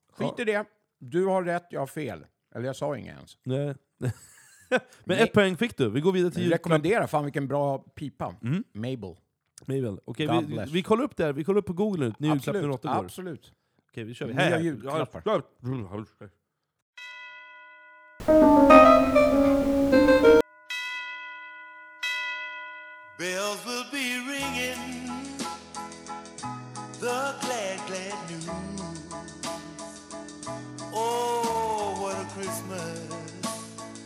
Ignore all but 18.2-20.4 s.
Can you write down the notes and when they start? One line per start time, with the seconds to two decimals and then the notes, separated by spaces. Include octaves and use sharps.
18.28 D#4
18.42 D4
18.56 C#4
18.70 C4 D#5
18.85 E5
19.16 D5
19.32 C#4
19.62 C#4
19.92 D4 C5
20.08 C5
20.23 D#4 A#4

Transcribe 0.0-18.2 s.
Skit i det. Du har rätt, jag har fel. Eller jag sa inget ens. nej. Men ett poäng fick du. Vi går vidare till Jag julklapp. rekommenderar, fan vilken bra pipa. Mabel. Mabel. Okej, God vi, bless. vi kollar upp det här. Vi kollar upp på Google nu. När julklapp nummer Absolut, åtta går. absolut. Okej, vi kör. Nya Här. julklappar. Ja.